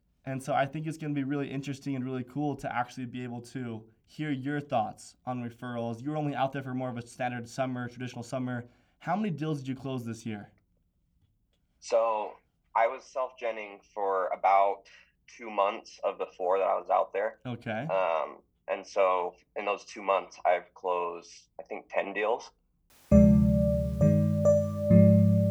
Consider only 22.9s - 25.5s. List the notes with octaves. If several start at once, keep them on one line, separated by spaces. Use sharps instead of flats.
D2 C3 F3 G#3 D5
G2 D#3 G#3 D5
D5
G#2 F3 G#3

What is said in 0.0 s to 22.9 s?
And so I think it's going to be really interesting and really cool to actually be able to hear your thoughts on referrals. You were only out there for more of a standard summer, traditional summer. How many deals did you close this year? So I was self genning for about two months of the four that I was out there. Okay. Um, and so in those two months, I've closed, I think, 10 deals.